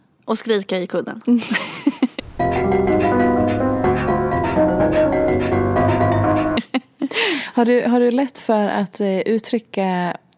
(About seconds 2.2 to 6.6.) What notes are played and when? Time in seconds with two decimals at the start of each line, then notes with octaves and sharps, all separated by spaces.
2.39 F1 F4 F5
2.56 F#4 F#5
2.64 G3
2.72 F#4 F#5
2.87 G#2 F#4 F#5
3.03 F4 F5
3.12 B3
3.19 F4 F5
3.36 G#2
3.60 C4
3.84 D2 F#4 F#5
4.08 D2 F4 F5
4.31 F1 F4 F5
4.44 E4 E5
4.56 F#3 D#4 D#5
4.68 C5
4.80 C#2 D4 D5
4.96 D#4 D#5
5.05 C#4
5.12 F#4 F#5
5.28 G1 F#4 F#5
5.52 G1 F#4 F#5
5.76 G#1 F4 F5
5.88 E4 E5
6.00 G#1 F4 F5
6.12 E4 E5
6.24 G#2